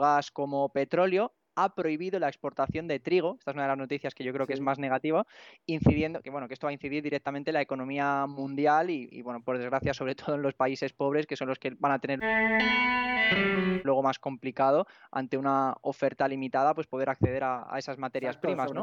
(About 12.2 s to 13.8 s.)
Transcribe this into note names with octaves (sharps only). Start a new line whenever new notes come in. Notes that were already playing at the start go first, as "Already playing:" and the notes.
Already playing: A3
B3
A3
F#3
G3
F#3